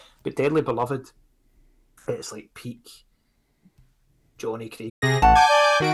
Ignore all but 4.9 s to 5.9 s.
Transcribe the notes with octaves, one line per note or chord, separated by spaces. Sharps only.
C3 G#4 A#6
A1 F#5 A5
G#5 D6 G6
D5
D#3 F#4 D7